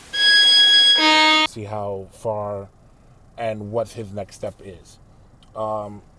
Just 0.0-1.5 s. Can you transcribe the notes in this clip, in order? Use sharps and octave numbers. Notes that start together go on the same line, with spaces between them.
G#6
D#4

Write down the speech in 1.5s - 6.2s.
see how far and what his next step is. Um,